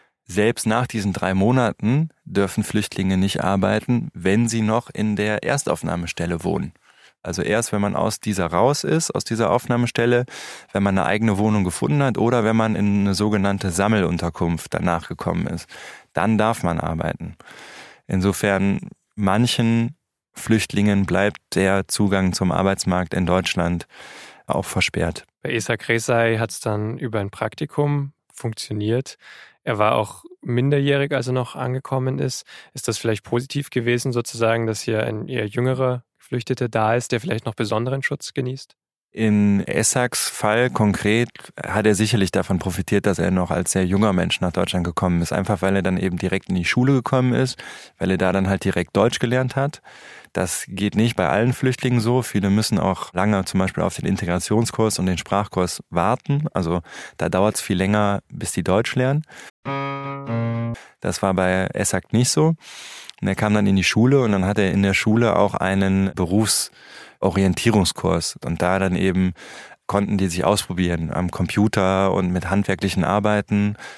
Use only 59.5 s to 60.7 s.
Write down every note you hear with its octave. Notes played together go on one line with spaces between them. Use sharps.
C#3
A#2